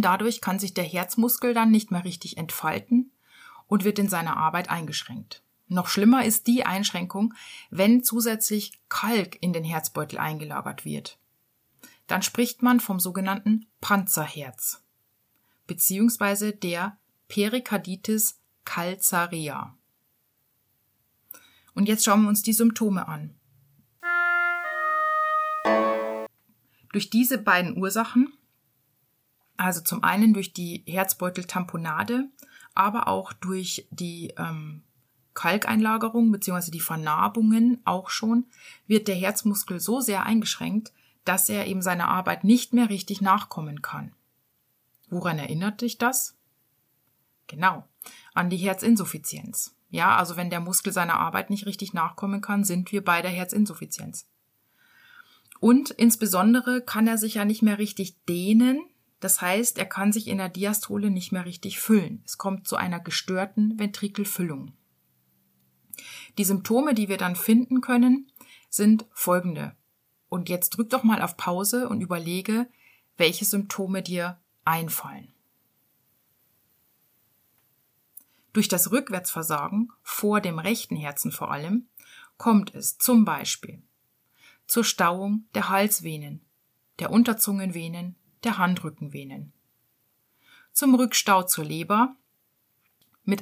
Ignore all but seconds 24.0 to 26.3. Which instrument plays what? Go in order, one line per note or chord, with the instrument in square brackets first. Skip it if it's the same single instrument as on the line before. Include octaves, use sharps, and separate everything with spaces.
[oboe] F4
D#5
[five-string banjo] A3 E4 C#5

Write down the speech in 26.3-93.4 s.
Durch diese beiden Ursachen, also zum einen durch die Herzbeuteltamponade, aber auch durch die ähm, Kalkeinlagerung bzw. die Vernarbungen auch schon, wird der Herzmuskel so sehr eingeschränkt, dass er eben seiner Arbeit nicht mehr richtig nachkommen kann. Woran erinnert dich das? Genau, an die Herzinsuffizienz. Ja, also wenn der Muskel seiner Arbeit nicht richtig nachkommen kann, sind wir bei der Herzinsuffizienz. Und insbesondere kann er sich ja nicht mehr richtig dehnen. Das heißt, er kann sich in der Diastole nicht mehr richtig füllen. Es kommt zu einer gestörten Ventrikelfüllung. Die Symptome, die wir dann finden können, sind folgende. Und jetzt drück doch mal auf Pause und überlege, welche Symptome dir einfallen. Durch das Rückwärtsversagen, vor dem rechten Herzen vor allem, kommt es zum Beispiel zur Stauung der Halsvenen, der Unterzungenvenen, der Handrückenvenen, zum Rückstau zur Leber mit